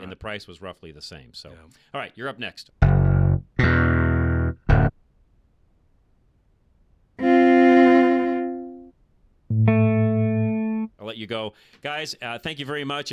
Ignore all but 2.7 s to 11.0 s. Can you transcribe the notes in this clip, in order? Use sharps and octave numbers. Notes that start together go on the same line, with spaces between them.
F#1
E2 B2
D1 F#2
C4 F4
A2
A3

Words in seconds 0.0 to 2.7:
right. And the price was roughly the same. So, all right, you're up next.